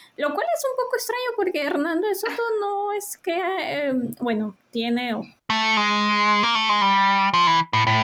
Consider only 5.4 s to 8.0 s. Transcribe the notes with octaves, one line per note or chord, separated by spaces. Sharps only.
A3
G#3
A#3
A3
G#3
G3
F3
E3
A2
A2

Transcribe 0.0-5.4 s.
Lo cual es un poco extraño porque Hernando de Soto no es que, eh, bueno, tiene...